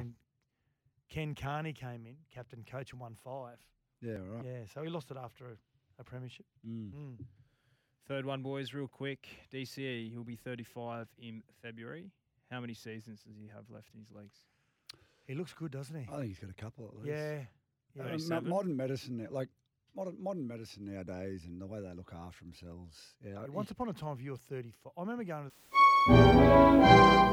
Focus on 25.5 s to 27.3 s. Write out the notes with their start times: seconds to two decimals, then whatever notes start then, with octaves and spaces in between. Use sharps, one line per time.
25.73 C#6
26.07 A#1 E2 G3 G5
26.38 C#4 E4
26.82 A#1 E3 G3 G5 C6